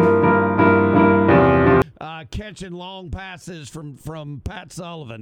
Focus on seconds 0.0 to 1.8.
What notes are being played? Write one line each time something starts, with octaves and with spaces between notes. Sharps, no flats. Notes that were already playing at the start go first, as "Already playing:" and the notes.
Already playing: G2 F3 A#3 E4 A#4
G2 F3 A#3 E4 A#4
G2 F3 A#3 E4 A#4
G2 F3 A#3 E4 A#4
E2 C3 F3
C3 F3